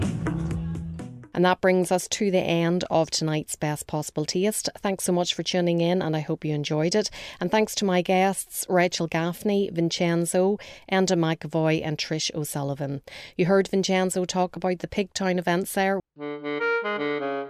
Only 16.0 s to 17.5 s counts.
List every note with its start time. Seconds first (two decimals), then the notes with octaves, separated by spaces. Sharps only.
16.19 D3
16.42 D3
16.60 A#4
16.84 G#3
16.98 D3
17.20 C#3